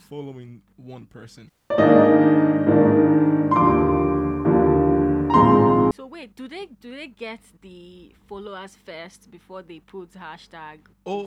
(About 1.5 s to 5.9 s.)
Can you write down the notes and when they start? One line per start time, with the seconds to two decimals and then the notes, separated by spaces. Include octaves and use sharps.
1.70 D5
1.78 G#2 D#3 A#3 D4 D#5
2.67 G#2 D#3 A#3 D4
3.51 C6
3.56 D#2 D3 F3 D6
4.45 D#2 D3 F3
5.30 A#5
5.34 A#1 G#2 F3 G#3 C4 C6